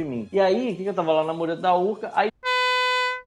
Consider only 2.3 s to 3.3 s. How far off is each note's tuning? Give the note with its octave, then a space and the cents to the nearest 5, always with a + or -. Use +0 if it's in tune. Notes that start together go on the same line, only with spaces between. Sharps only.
B4 +30